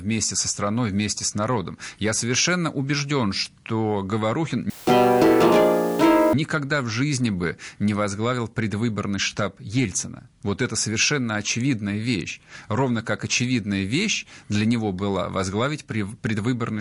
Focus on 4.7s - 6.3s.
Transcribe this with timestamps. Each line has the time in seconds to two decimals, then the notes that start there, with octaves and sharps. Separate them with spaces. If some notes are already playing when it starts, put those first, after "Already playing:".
4.87 B2 G3 B4 G5
5.22 E4 G4 A4
5.40 F3 G#3 A#3
5.52 D4 G#4 D5
5.99 D#4 E4 A#4 C5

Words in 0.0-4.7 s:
вместе со страной, вместе с народом. Я совершенно убежден, что Говорухин